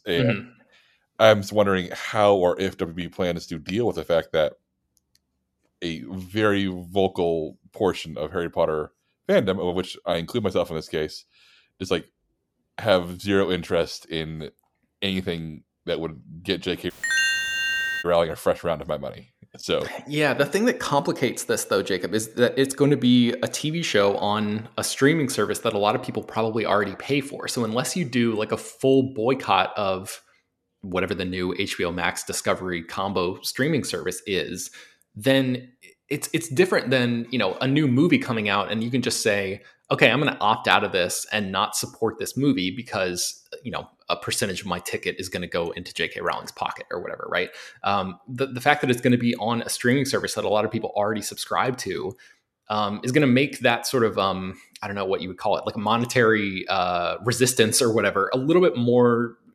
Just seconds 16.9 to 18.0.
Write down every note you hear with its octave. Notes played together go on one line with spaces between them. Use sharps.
A#6
G6
F7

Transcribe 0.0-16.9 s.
And Mhm. I'm just wondering how or if WB plans to deal with the fact that a very vocal portion of Harry Potter fandom, of which I include myself in this case, just like have zero interest in anything that would get J.K.